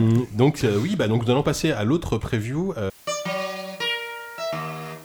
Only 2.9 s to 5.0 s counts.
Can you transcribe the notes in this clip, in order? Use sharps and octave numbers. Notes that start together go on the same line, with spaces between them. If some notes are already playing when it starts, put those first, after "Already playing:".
D5
F#3
A#4
E5
D#2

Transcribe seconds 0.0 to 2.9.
donc euh, oui, bah donc nous allons passer à l'autre preview.